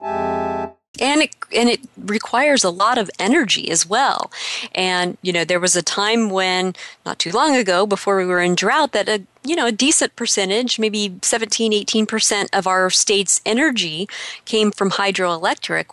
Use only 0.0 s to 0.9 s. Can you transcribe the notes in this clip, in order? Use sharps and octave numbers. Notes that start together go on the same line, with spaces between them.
F2 G#3 G4 E5 G#5 A5